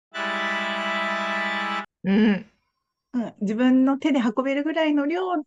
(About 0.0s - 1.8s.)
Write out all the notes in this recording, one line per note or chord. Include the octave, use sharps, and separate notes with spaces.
G3 G#3 E4 E5 F#6 A6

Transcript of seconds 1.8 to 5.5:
うん。うん、自分の手で運べるぐらいの量